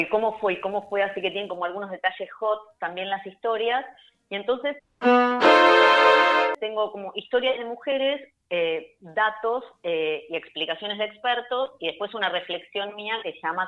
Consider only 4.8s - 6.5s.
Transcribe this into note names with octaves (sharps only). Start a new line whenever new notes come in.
B3
D#4 F4 A4 C5 C#5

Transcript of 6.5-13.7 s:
tengo como historias de mujeres, eh, datos eh, y explicaciones de expertos, y después una reflexión mía que llama